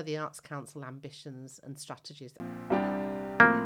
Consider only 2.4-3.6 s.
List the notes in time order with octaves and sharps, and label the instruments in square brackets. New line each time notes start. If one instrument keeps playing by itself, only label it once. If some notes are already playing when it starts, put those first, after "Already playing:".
Already playing: [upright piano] A#1 A#2 F3 C4
C2 C3 G3 D4 G4
[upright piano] A2 F3 C4 [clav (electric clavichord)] A#3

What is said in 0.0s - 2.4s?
the Arts Council ambitions and strategies